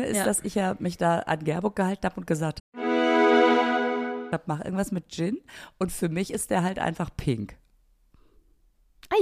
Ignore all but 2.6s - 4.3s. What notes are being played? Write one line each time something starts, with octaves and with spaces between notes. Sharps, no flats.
B3 E4 G#4 B4 F#5